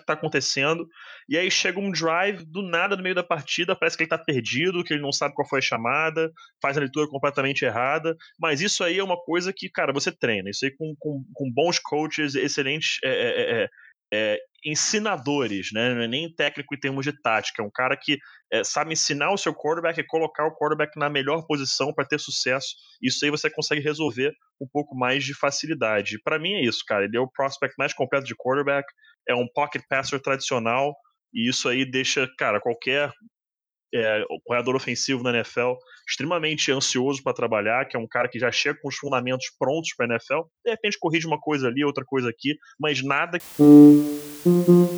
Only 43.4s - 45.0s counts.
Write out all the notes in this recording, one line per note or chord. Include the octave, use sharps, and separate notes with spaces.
D3
F3
F3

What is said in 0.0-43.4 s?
do que tá acontecendo, e aí chega um drive do nada no meio da partida, parece que ele tá perdido, que ele não sabe qual foi a chamada, faz a leitura completamente errada, mas isso aí é uma coisa que, cara, você treina, isso aí com, com, com bons coaches, excelentes é, é, é, ensinadores, né, não é nem técnico em termos de tática, é um cara que sabe ensinar o seu quarterback e colocar o quarterback na melhor posição para ter sucesso, isso aí você consegue resolver um pouco mais de facilidade. Para mim é isso, cara. Ele é o prospect mais completo de quarterback, é um pocket passer tradicional, e isso aí deixa, cara, qualquer é, corredor ofensivo na NFL extremamente ansioso para trabalhar, que é um cara que já chega com os fundamentos prontos para a NFL. De repente corrige uma coisa ali, outra coisa aqui, mas nada